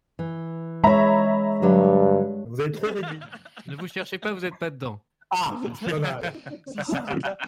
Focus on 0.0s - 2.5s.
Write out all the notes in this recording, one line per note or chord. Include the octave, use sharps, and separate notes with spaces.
E3
G#3 C#5 E5 A#5 B5
G2 D3 F#3 G3